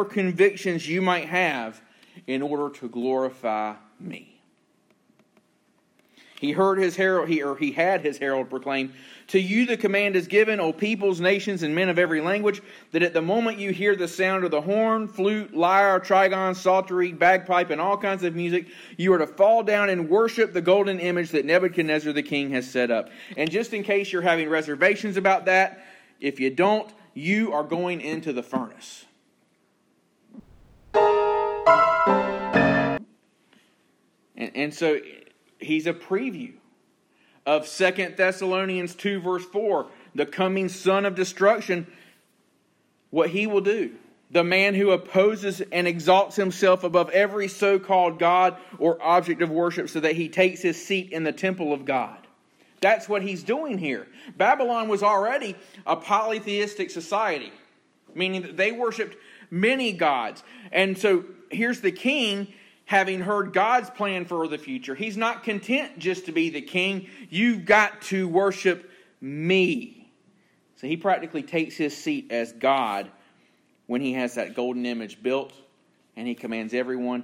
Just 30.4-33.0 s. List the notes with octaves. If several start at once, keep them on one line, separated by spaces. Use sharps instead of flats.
G#4 A#4 D#5 A5 A#5
E5 B5 C6 E6 F6 C7
G3 C4 A5
B1 C#3 A#3 G#6 A6 D#7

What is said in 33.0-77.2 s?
And, and so he's a preview of Second Thessalonians 2, verse 4, the coming son of destruction, what he will do. The man who opposes and exalts himself above every so called God or object of worship so that he takes his seat in the temple of God. That's what he's doing here. Babylon was already a polytheistic society, meaning that they worshiped many gods. And so here's the king having heard God's plan for the future. He's not content just to be the king. You've got to worship me. So he practically takes his seat as God when he has that golden image built and he commands everyone